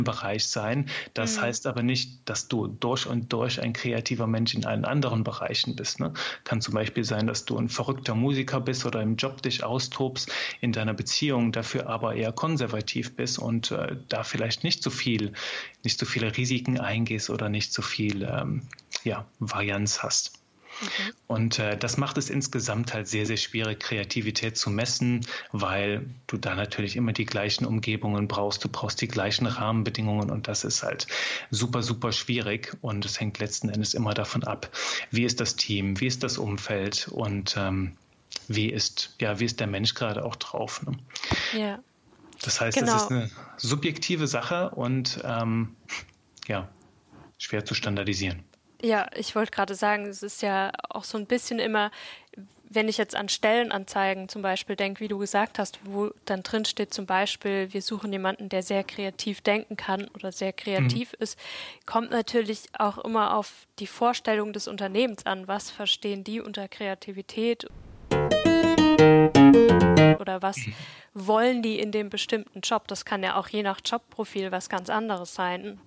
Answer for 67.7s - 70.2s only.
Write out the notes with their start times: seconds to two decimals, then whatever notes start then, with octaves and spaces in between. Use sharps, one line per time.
68.11 D2
68.31 D#5
68.45 E4
68.63 E4
68.78 D#4
68.98 D#3
69.35 C#3
69.53 A#3
69.69 F2
69.80 F2
69.97 D#3